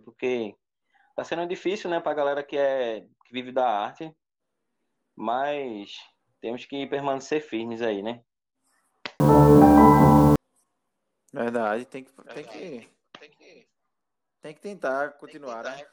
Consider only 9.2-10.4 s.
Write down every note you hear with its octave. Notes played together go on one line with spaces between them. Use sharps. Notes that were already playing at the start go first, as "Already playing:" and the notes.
Already playing: D2
A4
D3
D2
G5
A3 B5
D2